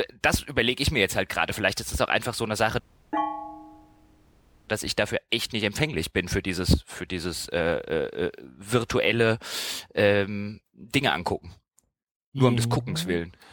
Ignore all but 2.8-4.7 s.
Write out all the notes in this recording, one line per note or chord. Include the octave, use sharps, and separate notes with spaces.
D#4 E5 F5 G#5 C#6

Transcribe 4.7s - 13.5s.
dass ich dafür echt nicht empfänglich bin für dieses für dieses äh, äh, äh virtuelle ähm, Dinge angucken. Nur um des Guckens willen.